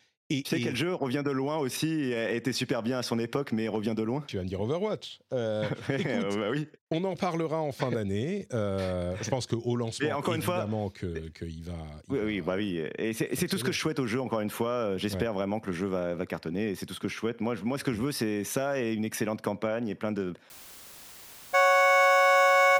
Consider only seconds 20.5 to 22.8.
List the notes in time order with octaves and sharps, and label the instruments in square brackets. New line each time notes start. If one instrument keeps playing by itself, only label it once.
[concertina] C#5 F#5